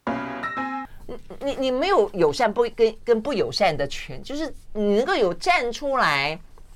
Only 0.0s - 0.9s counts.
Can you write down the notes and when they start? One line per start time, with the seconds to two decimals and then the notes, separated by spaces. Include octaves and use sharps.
0.07 C2 B2 C#4 F5 B5
0.43 E6 A#6
0.57 C4 G#5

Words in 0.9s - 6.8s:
你你你没有友善不跟跟不友善的权，就是你能够有站出来